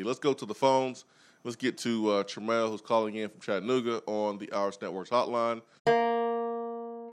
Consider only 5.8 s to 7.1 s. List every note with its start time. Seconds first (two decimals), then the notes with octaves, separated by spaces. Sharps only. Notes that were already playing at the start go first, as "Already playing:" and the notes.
5.87 A#3